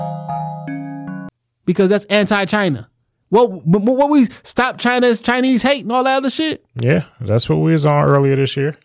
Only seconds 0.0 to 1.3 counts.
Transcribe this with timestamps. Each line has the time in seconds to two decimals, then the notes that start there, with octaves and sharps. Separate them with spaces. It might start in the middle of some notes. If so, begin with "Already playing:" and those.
Already playing: D#3 F#3 C5 D#5 F5 G#5
0.29 D#3 F5 G#5
0.67 C#4
1.07 F#3